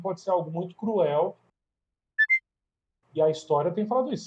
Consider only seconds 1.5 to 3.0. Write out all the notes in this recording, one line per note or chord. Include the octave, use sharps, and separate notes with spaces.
A6
C7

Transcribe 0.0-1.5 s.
pode ser algo muito cruel.